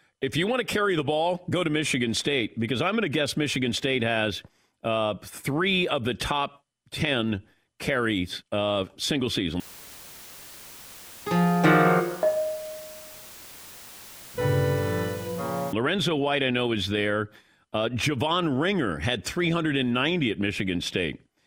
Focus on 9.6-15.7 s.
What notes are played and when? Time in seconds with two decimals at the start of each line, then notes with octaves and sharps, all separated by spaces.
11.26 F3 G#4
11.64 D#3 F3 F#3 D5 E5 F#5
12.23 D#5
14.38 G1 A#2 C#3 G3 D4 A4 B4
14.82 F3
15.38 A#2 C#3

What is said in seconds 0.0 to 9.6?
if you want to carry the ball, go to Michigan State because I'm going to guess Michigan State has uh, three of the top ten carries uh, single season.